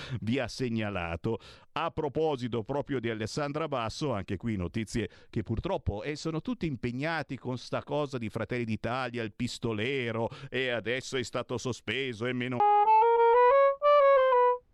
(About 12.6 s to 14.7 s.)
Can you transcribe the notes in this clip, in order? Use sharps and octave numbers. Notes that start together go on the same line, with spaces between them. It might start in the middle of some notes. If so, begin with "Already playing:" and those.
Already playing: G#4
A4
A#4
A#4
B4
C#5
D5
C#5
C5
B4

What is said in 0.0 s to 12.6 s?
vi ha segnalato. A proposito proprio di Alessandra Basso, anche qui notizie che purtroppo eh, sono tutti impegnati con sta cosa di Fratelli d'Italia, il pistolero, e adesso è stato sospeso, e meno